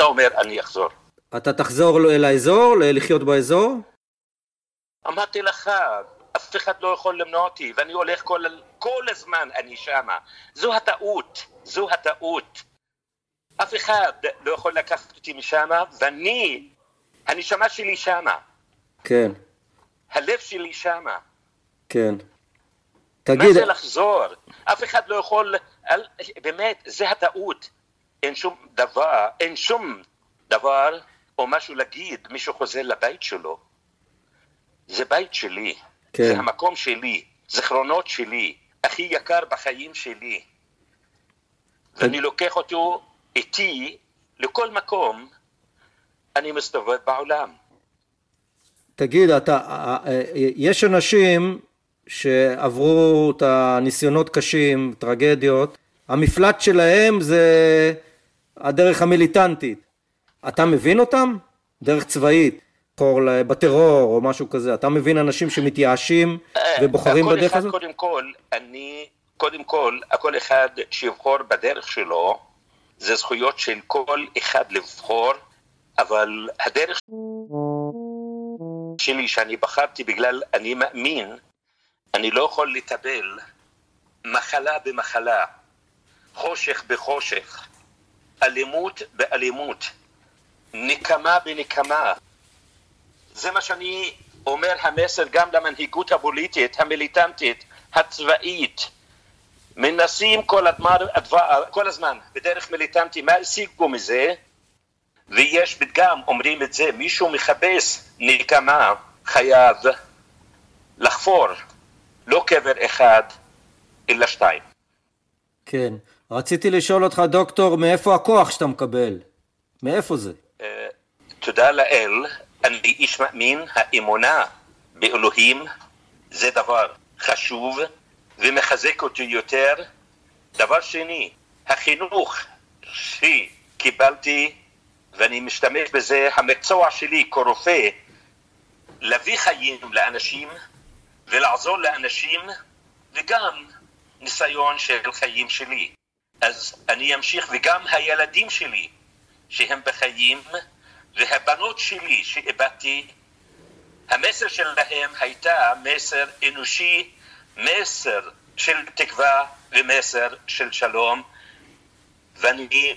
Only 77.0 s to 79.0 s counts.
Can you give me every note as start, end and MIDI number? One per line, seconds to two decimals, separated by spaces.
77.10 77.42 57
77.49 77.88 50
77.93 78.55 58
78.58 78.92 52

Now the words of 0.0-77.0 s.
אומר אני אחזור? אתה תחזור אל האזור, לחיות באזור? אמרתי לך, אף אחד לא יכול למנוע אותי, ואני הולך כל, כל הזמן, אני שמה. זו הטעות, זו הטעות. אף אחד לא יכול לקחת אותי משמה, ואני, הנשמה שלי שמה. כן. הלב שלי שמה. כן. תגיד... מה זה לחזור? אף אחד לא יכול... אל, באמת, זה הטעות. אין שום דבר, אין שום דבר או משהו להגיד, מישהו חוזר לבית שלו. זה בית שלי, כן. זה המקום שלי, זיכרונות שלי, הכי יקר בחיים שלי. ואני לוקח אותו איתי לכל מקום, אני מסתובב בעולם. תגיד, אתה, אה, אה, יש אנשים שעברו את הניסיונות קשים, טרגדיות, המפלט שלהם זה הדרך המיליטנטית. אתה מבין אותם? דרך צבאית, בטרור או משהו כזה. אתה מבין אנשים שמתייאשים אה, ובוחרים בדרך הזאת? קודם כל, אני, קודם כל, כל אחד שיבחור בדרך שלו, זה זכויות של כל אחד לבחור, אבל הדרך